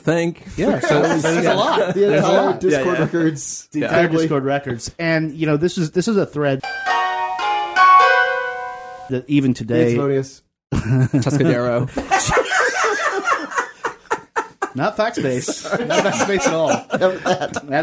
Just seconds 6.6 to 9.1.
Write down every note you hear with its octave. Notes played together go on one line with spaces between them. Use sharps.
G5
F#4 D#5 E5 A#5
F4 G#4 D5
F#4 G#5 C#6
B4 C5 F#5 B5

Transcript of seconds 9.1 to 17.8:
that even today, Antimonious. Tuscadero. Not fact based, not fact based at all. That